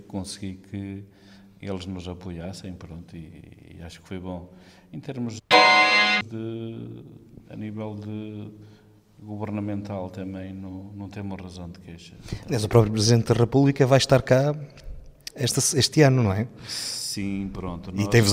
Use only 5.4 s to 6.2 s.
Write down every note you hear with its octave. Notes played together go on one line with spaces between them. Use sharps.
G#3 D#4 B4 C5 D5 F#5 B5 C7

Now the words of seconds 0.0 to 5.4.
consegui que eles nos apoiassem, pronto, e, e acho que foi bom. Em termos